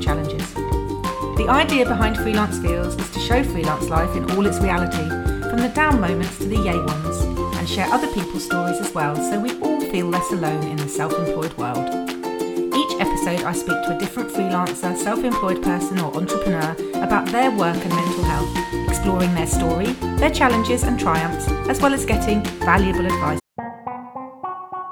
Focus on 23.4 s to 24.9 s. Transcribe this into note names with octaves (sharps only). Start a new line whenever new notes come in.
A#3
B3
C4
F#4
F#4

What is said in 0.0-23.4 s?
challenges. The idea behind Freelance Feels is to show freelance life in all its reality, from the down moments to the yay ones, and share other people's stories as well so we all feel less alone in the self employed world. Episode, I speak to a different freelancer, self employed person, or entrepreneur about their work and mental health, exploring their story, their challenges and triumphs, as well as getting valuable advice